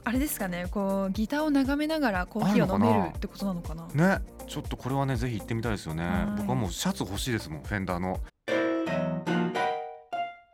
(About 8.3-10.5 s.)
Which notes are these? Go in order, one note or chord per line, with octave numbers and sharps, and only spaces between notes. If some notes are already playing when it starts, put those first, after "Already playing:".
E4 F#4 A#4 C5 D5
E2 F#3 D#5 E5
F3 A#3 D#4 F4 F#4
A#4 D#5 F#5 G5 B5
F5